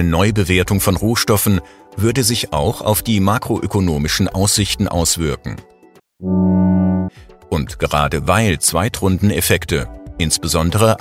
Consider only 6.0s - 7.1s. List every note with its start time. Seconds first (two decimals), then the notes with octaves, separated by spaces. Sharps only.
6.22 F#2 F#3 D4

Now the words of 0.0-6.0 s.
Neubewertung von Rohstoffen würde sich auch auf die makroökonomischen Aussichten auswirken.